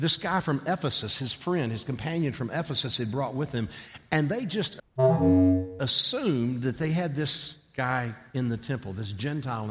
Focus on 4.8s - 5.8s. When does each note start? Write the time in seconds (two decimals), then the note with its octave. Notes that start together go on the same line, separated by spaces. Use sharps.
4.98 C3
5.09 E3
5.19 F#2